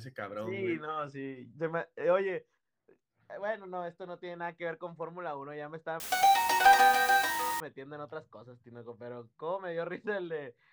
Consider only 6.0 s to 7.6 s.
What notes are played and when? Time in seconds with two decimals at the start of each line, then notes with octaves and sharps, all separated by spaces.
6.12 F#5
6.23 G5
6.35 F#4 A#5
6.49 F#4 A#5
6.60 F#5
6.64 B3 G5
6.73 A#5
6.79 B3 G5
6.93 F#4 G5
7.08 F#4 G5
7.23 E4 A#5
7.39 B3